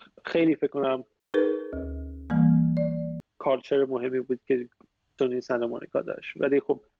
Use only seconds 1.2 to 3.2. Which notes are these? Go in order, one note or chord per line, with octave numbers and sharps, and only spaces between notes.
D#4 G#4 A#4 B4
D2
E3 G3 A#3
D5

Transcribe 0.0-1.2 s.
خیلی فکر کنم